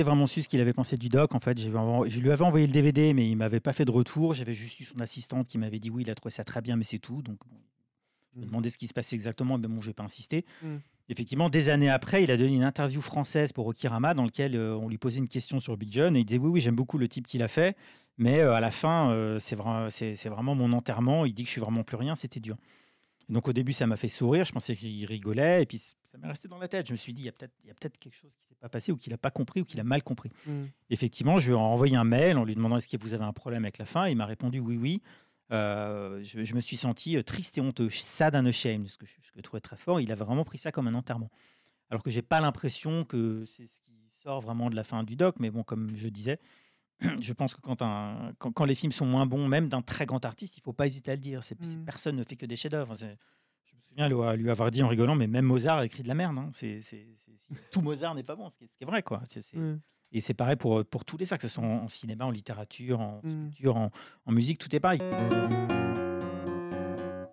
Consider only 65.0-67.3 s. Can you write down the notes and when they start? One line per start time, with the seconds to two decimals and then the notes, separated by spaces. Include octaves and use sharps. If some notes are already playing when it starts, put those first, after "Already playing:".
Already playing: F#3
65.12 F#4
65.18 A#2
65.31 F4
65.44 A#2
65.51 F#4
65.69 F#2 F4
65.95 F#2
66.21 F3
66.47 F3
66.71 F#2
66.98 F#2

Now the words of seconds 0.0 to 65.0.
vraiment su ce qu'il avait pensé du doc. En fait, je lui avais envoyé le DVD, mais il m'avait pas fait de retour. J'avais juste eu son assistante qui m'avait dit oui, il a trouvé ça très bien, mais c'est tout. Donc, je me Mm. demandais ce qui se passait exactement, mais bon, je vais pas insister. Mm. Effectivement, des années après, il a donné une interview française pour Okirama dans laquelle euh, on lui posait une question sur Big John et il disait oui, oui, j'aime beaucoup le type qu'il a fait, mais euh, à la fin, euh, c'est vra- c'est c'est vraiment mon enterrement. Il dit que je suis vraiment plus rien, c'était dur. Donc au début, ça m'a fait sourire. Je pensais qu'il rigolait. Et puis ça m'est resté dans la tête. Je me suis dit, il y a peut-être quelque chose qui s'est pas passé ou qu'il n'a pas compris ou qu'il a mal compris. Mm. Effectivement, je lui ai envoyé un mail en lui demandant est-ce que vous avez un problème avec la fin? Il m'a répondu oui, oui. Euh, je, je me suis senti euh, triste et honteux, sad and ashamed, ce que je, trouvais très fort. Il avait vraiment pris ça comme un enterrement. Alors que j'ai pas l'impression que c'est ce qui sort vraiment de la fin du doc, mais bon, comme je disais, je pense que quand, un, quand, quand les films sont moins bons, même d'un très grand artiste, il faut pas hésiter à le dire. Mm. Personne ne fait que des chefs-d'œuvre. Je me souviens lui, avoir dit en rigolant, mais même Mozart a écrit de la merde. hein. Tout Mozart n'est pas bon, ce qui est, ce qui est vrai. Quoi. C'est- Mm. Et c'est pareil pour, pour tous les arts, que ce soit en, en cinéma, en littérature, en Mm. sculpture, en, en musique, tout est pareil.